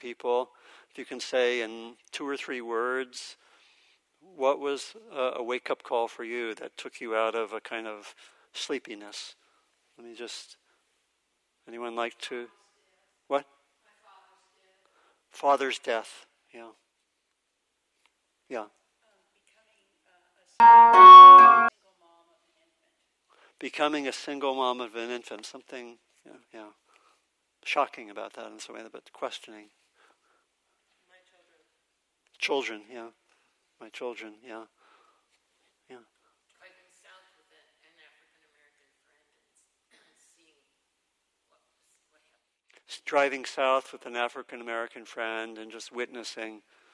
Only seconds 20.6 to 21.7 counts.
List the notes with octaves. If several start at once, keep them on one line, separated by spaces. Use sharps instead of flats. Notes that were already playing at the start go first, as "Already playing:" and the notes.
Already playing: A#3 A#5
C#4 F#4
A#3